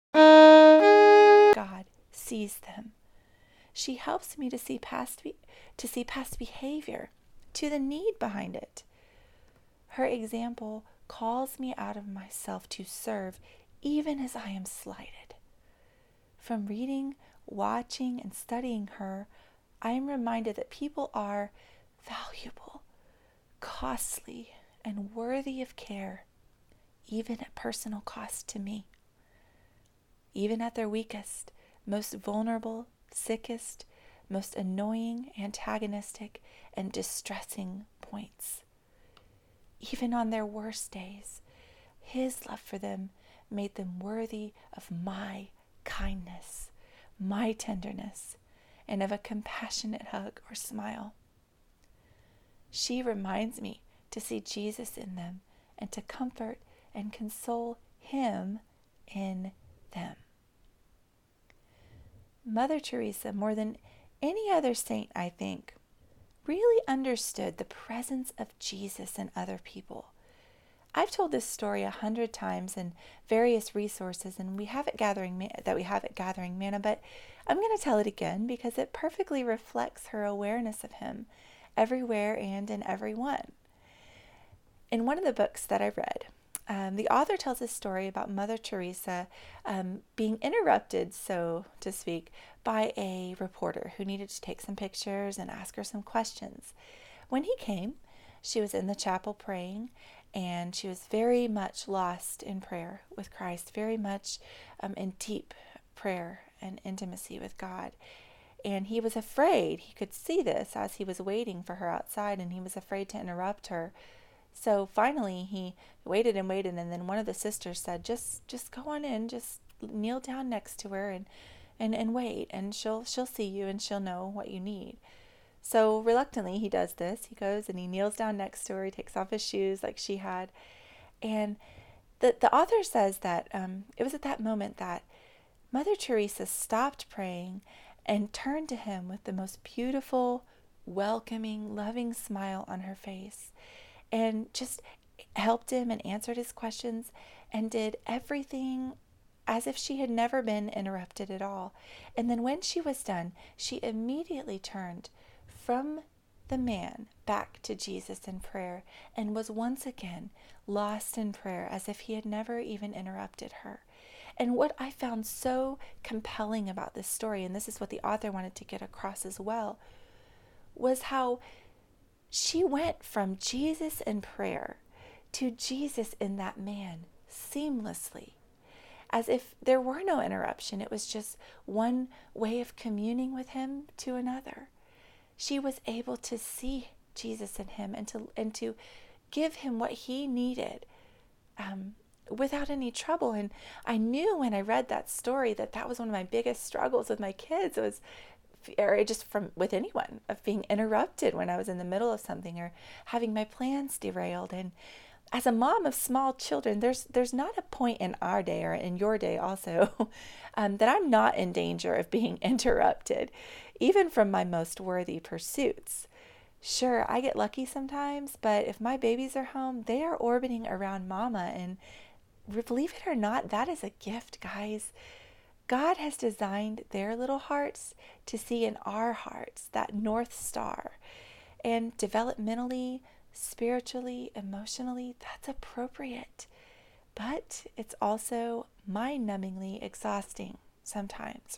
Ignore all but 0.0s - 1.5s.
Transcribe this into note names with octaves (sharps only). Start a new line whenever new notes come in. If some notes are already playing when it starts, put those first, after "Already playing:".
D#4
G#4